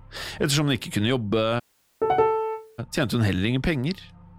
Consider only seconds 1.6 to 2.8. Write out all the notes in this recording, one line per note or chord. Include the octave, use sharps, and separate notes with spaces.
A4
F#5
A4